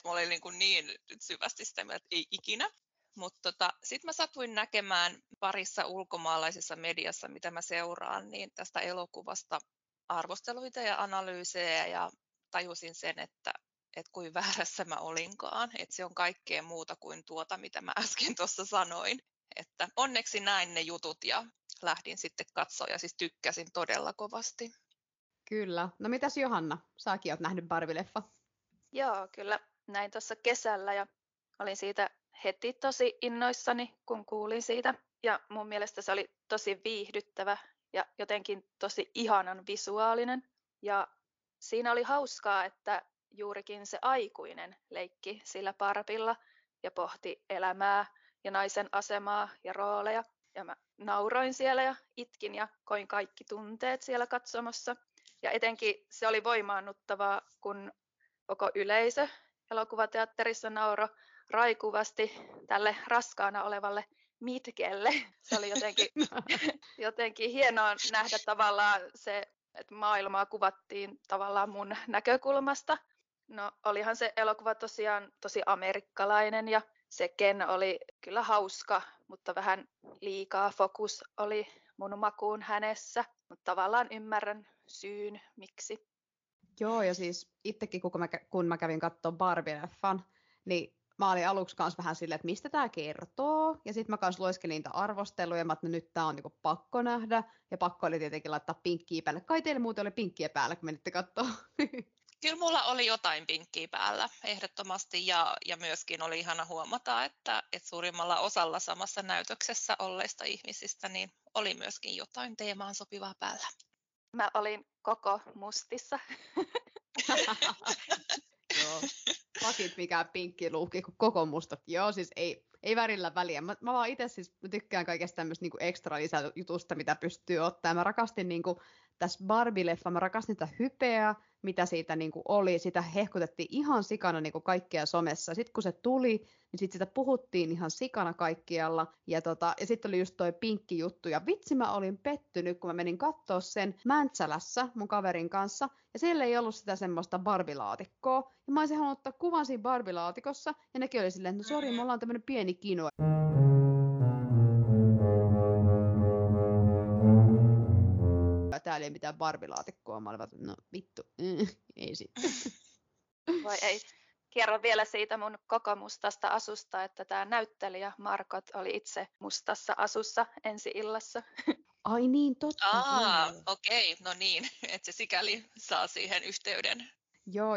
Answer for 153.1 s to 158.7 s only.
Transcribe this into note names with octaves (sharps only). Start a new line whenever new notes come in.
D#3
C#3
B2
A#2
A2
G#2
G#2
G#2
G#2
G#2
G#2
A2
A#2
F#2
F2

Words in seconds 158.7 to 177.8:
ja täällä ei mitään barbilaatikkoa. Mä olin no vittu, ei sitten. Voi ei kerron vielä siitä mun koko mustasta asusta, että tämä näyttelijä Markot oli itse mustassa asussa ensi illassa. Ai niin, totta. Aa, okei, okay. no niin, että se sikäli saa siihen yhteyden. Joo,